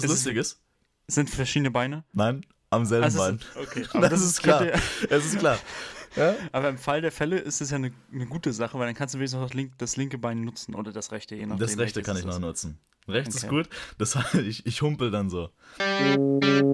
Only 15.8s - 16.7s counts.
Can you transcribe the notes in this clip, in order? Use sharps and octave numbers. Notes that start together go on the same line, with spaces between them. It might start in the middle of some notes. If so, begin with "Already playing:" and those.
Already playing: G3
C#3
C#3 G3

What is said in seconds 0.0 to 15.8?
es lustig ist? ist, es sind verschiedene Beine. Nein, am selben Also es Bein. ist- okay, aber Das ist klar. Es ist klar. Ja? Aber im Fall der Fälle ist es ja eine, eine gute Sache, weil dann kannst du wenigstens noch das, link, das linke Bein nutzen oder das rechte, je nachdem. Das rechte kann es ich noch ist. nutzen. Rechts ist Okay. gut. Das heißt, ich, ich humpel dann so.